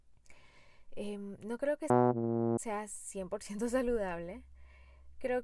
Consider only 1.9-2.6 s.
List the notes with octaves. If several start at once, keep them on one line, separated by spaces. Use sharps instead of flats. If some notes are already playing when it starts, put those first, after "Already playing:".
Already playing: B2
A#2